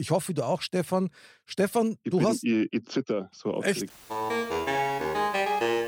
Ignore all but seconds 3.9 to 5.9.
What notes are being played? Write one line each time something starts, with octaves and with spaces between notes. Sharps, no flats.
A2
A#3
E2
C#3
D#2
G#3
G3
G#4
A#2